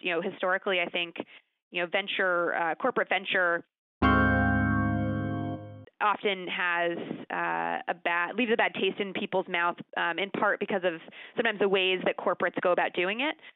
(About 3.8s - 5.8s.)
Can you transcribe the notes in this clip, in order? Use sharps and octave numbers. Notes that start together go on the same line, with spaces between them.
D2 G#2 C4 F5 C#6 G6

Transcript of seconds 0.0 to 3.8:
You know, historically, I think you know, venture, uh, corporate venture